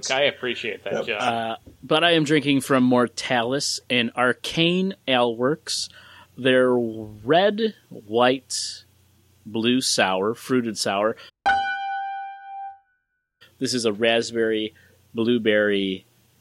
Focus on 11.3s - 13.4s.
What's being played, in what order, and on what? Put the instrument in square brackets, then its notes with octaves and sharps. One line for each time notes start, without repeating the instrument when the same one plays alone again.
[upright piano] G5 F#6